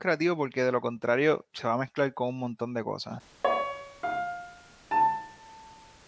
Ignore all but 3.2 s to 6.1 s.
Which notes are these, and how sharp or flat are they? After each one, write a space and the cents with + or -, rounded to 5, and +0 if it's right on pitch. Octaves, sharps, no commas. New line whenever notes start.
C#5 +20
F5 +15
A5 +15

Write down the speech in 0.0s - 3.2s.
creativo porque de lo contrario se va a mezclar con un montón de cosas.